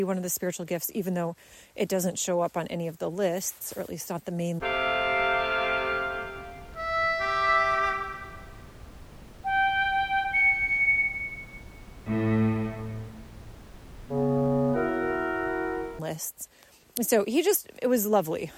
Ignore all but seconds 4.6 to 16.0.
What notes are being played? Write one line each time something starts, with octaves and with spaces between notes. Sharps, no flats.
C3 A3 G4 F5
E5
G4
G5
C#7
A2
C#3 B3
E4 F#4 A#4 F#5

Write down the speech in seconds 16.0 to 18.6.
lists. So he just it was lovely.